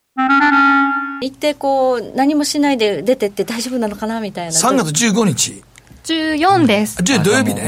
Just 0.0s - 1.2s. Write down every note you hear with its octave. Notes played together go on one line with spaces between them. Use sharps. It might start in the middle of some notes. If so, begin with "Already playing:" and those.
C4
C#4
D4
C#4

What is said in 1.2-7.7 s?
行ってこう何もしないで出てって大丈夫なのかなみたいな。3月15日。14です。10土曜日ね。